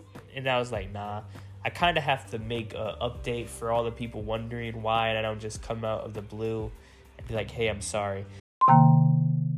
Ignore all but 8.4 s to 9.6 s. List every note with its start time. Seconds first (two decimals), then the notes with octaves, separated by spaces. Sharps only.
8.61 C6
8.68 C3 D#3 A#3 G5 A#5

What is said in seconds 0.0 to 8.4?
And I was like, nah. I kind of have to make an update for all the people wondering why, and I don't just come out of the blue and be like, "Hey, I'm sorry."